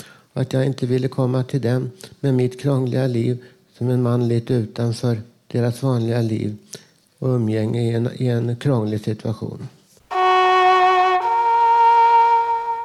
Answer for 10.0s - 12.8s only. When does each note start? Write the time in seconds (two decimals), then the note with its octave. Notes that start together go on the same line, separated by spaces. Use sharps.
10.15 F#4
11.26 A#4